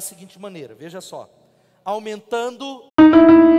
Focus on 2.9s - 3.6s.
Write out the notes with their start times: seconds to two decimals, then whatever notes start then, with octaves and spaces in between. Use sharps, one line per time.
2.98 D#4
3.13 E4
3.29 E4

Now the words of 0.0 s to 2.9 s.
seguinte maneira: veja só, aumentando,